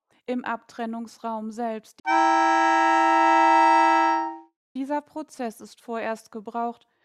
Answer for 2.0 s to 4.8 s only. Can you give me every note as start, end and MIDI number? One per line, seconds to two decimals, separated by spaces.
2.08 4.42 64
2.08 4.42 79
2.08 4.42 82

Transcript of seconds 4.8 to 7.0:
Dieser Prozess ist vorerst gebraucht,